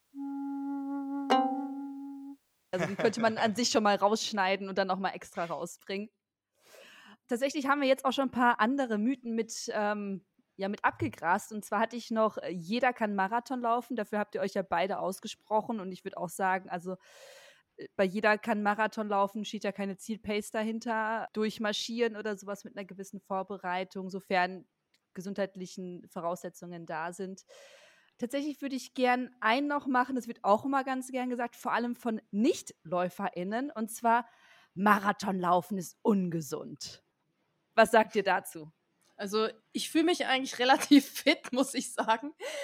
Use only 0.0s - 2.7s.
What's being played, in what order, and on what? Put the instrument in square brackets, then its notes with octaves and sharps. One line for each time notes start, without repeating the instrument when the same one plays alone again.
[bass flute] C#4
[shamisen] B3 C4